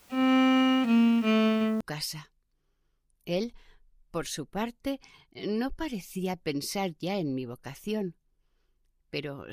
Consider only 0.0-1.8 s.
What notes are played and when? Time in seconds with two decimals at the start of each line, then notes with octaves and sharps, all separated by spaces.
0.14 C4
0.87 A#3
1.24 A3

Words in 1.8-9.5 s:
casa. Él, por su parte, no parecía pensar ya en mi vocación, pero